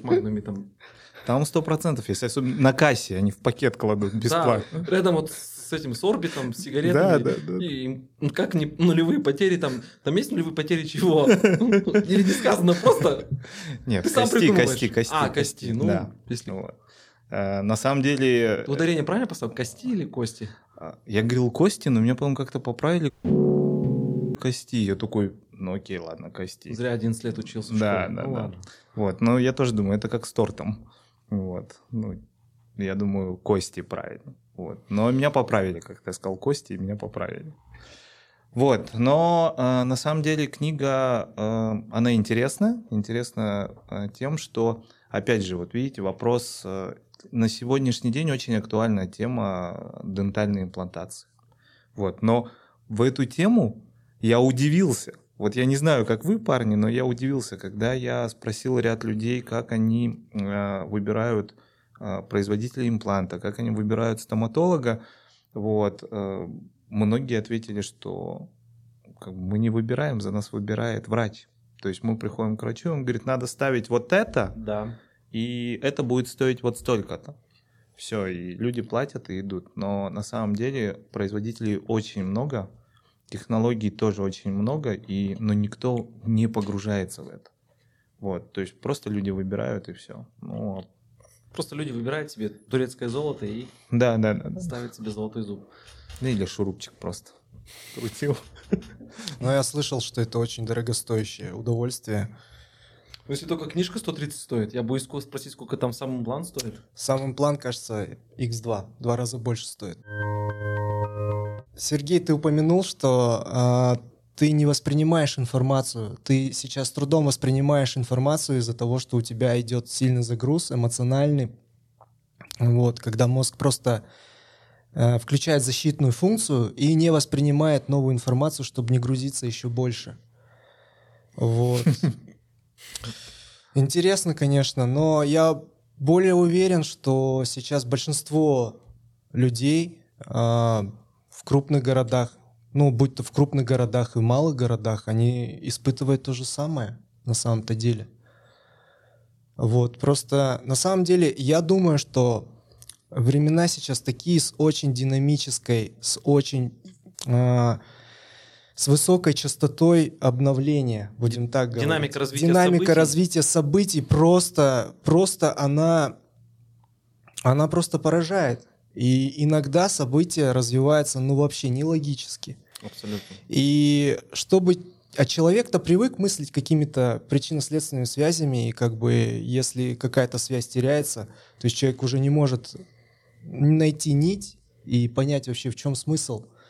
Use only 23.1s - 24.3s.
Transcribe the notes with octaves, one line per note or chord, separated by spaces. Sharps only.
D3 F#3 G#3 A3 B3
C3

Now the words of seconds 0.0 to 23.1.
в Магнуме там... Там сто процентов, если особенно на кассе, они в пакет кладут бесплатно. Да, рядом вот с этим, с орбитом, с сигаретами. Да, да, да. И ну, как не, нулевые потери там, там есть нулевые потери чего? Или не сказано просто? Нет, кости, кости, кости. А, кости, ну, да. если... Э, на самом деле... Ударение правильно поставил? Кости или кости? А, я говорил кости, но меня, по-моему, как-то поправили